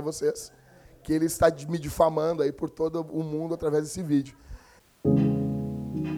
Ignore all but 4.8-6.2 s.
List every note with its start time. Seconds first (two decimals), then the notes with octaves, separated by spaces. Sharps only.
5.05 E2 C#3 G#3 G#4
5.93 D#3 F#3